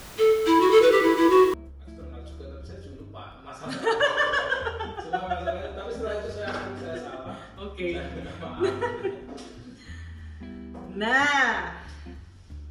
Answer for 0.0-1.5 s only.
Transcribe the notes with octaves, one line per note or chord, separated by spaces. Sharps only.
A4
E4
F#4
A4
B4
G4
E4
E4
F#4